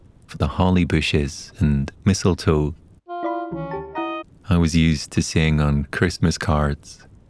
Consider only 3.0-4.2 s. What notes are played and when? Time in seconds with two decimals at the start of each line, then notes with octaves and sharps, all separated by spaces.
3.08 F4
3.23 E4 D5 B5
3.51 C2 D#3 E3 C#4
3.71 D2 G4 A5
3.95 E4 D#5 F#5 A#5